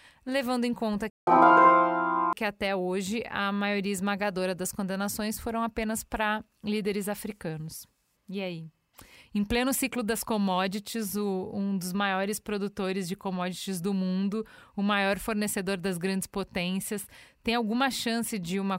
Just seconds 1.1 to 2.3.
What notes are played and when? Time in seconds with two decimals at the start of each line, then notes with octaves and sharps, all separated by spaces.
1.27 F3 C4 E4 G5
1.42 F5
1.57 C5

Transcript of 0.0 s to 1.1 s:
levando em conta